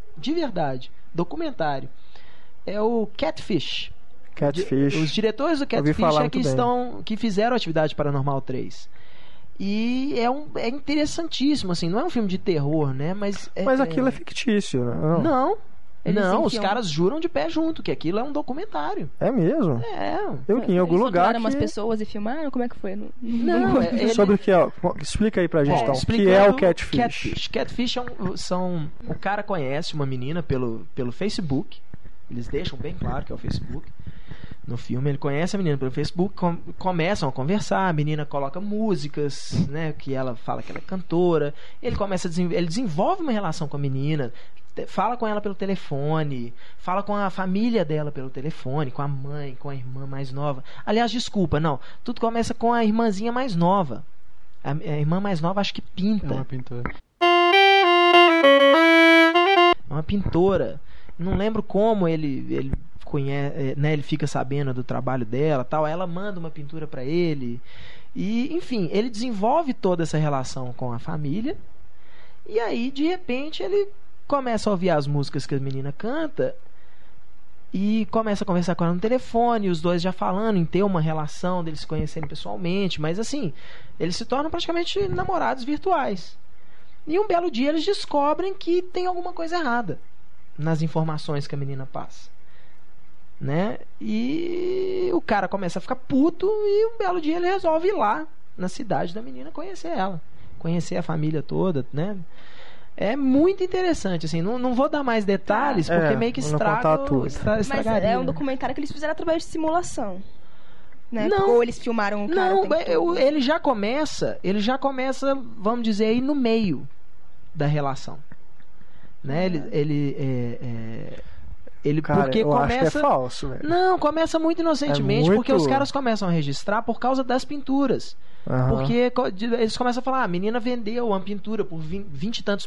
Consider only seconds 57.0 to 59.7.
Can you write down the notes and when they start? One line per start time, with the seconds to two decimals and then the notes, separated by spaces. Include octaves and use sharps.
57.22 F4
57.53 G4
57.83 F4
58.13 F4
58.29 E4
58.44 C#4
58.60 C#4
58.74 E4
59.35 F4
59.46 G4
59.57 F4